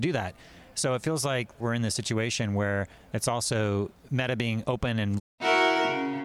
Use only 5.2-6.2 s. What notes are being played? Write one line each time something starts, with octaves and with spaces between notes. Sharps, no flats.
E4 F#4 A#4
C#3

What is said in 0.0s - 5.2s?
do that so it feels like we're in this situation where it's also Meta being open and